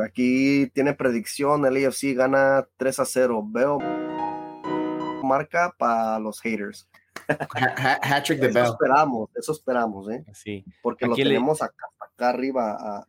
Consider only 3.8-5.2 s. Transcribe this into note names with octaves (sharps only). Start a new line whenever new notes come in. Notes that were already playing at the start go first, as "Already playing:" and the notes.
Already playing: D#3 F#3 B3 D#4 F5
A#5
G#5
D#3 F#3 B3 D#4 B5
B5